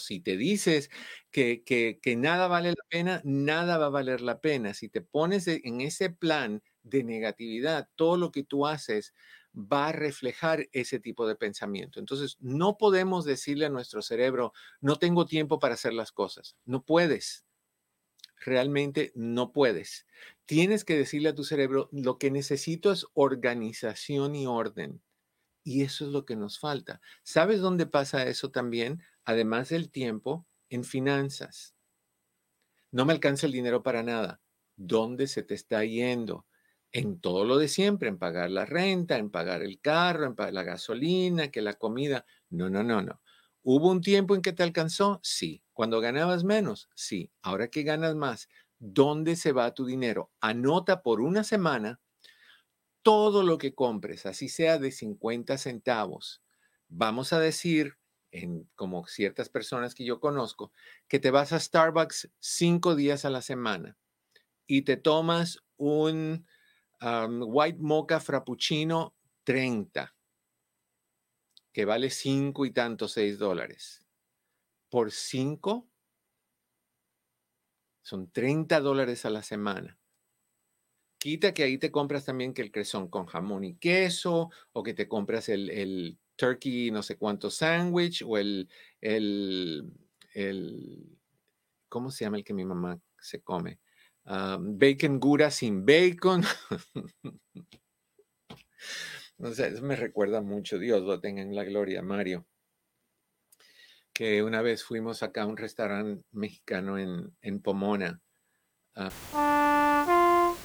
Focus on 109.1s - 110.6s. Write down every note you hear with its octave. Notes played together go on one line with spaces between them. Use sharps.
D4
F4